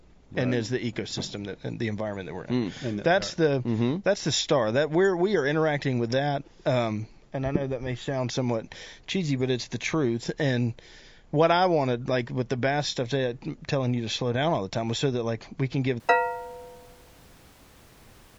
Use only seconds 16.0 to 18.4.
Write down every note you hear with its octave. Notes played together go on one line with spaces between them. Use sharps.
B4 F5 A#5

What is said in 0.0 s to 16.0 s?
and Right. is the ecosystem that and the environment that we're in. Mm. and That's the Mhm. that's the star that we're we are interacting with that. Um, and I know that may sound somewhat cheesy, but it's the truth. And what I wanted, like with the bass stuff, telling you to slow down all the time, was so that like we can give